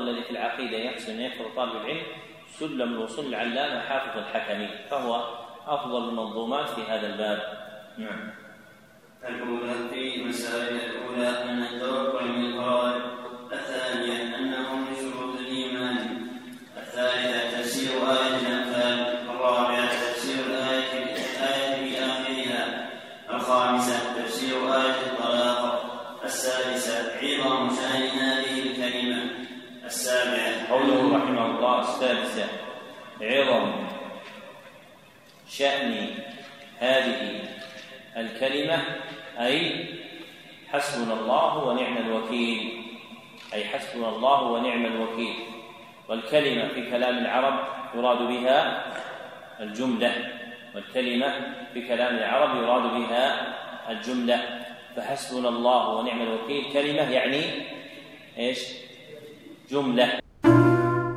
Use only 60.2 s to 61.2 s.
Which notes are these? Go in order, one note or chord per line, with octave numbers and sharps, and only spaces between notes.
B2 D4 E4 F4